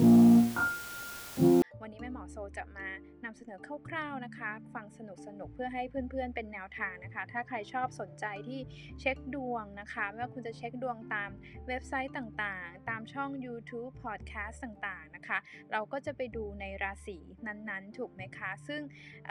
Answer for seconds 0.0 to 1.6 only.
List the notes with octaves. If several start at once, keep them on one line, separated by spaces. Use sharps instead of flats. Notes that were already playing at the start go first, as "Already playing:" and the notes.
Already playing: A#1 A#2 A#3
F6
F3 C4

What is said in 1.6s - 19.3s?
วันนี้แม่หมอโซจะมานำเสนอคร่าวๆนะคะ ฟังสนุกๆเพื่อให้เพื่อนๆเป็นแนวทางนะคะ ถ้าใครชอบสนใจที่เช็คดวงนะคะไม่ว่าคุณจะเช็คดวงตาม เว็บไซต์ต่างๆ ตามช่อง YouTube Podcast ต่างๆนะคะ เราก็จะไปดูในราศีนั้นๆ ถูกไหมคะ ซึ่ง